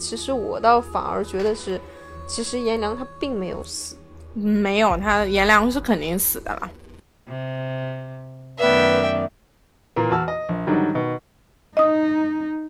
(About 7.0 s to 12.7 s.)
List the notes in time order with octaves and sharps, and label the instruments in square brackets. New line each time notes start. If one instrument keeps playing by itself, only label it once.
[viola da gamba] C3
[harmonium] F#2 D5 [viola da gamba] D#3 A3 B3 [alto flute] B4 [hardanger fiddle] E5 G5
[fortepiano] A#2 E3 A#3
E2 F#4 A5 E6 F6
D#5
A#1
G#2 D3 D#3 F#3 G3
B2 D#3
[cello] D#4 [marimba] D#5 D#6